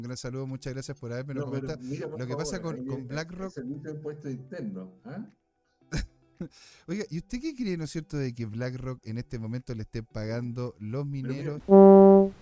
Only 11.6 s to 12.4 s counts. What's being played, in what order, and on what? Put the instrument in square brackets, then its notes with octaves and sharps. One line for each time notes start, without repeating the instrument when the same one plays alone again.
[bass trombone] G3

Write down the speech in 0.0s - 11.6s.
gran saludo, muchas gracias por haberme No, pero comentado. mira, lo que pasa con- con BlackRock- servicio de impuestos internos. ¿ah? Oiga, ¿y usted qué cree, no es cierto, de que BlackRock en este momento le esté pagando los Pero mineros